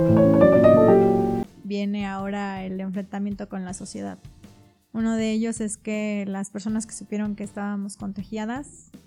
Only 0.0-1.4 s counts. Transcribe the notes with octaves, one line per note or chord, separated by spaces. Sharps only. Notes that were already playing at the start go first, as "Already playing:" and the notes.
Already playing: E3 C5
A2
C#5
C#4
C#5
F#3 D5
A#2 D5
D#5
A#2 A4
F#3 G4